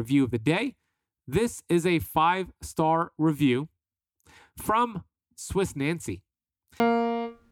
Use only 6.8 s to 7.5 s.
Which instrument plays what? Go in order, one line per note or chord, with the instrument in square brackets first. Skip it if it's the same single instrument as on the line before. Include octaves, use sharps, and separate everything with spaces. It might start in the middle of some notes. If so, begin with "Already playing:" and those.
Already playing: [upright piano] A#3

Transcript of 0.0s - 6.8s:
review of the day. This is a five star review from Swiss Nancy